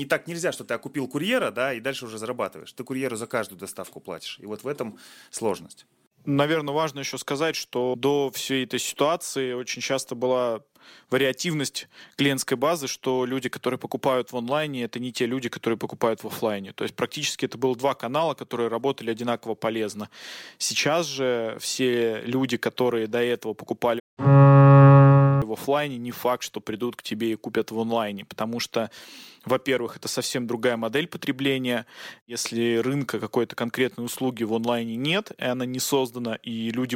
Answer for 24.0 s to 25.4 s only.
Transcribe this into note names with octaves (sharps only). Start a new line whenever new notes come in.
C#3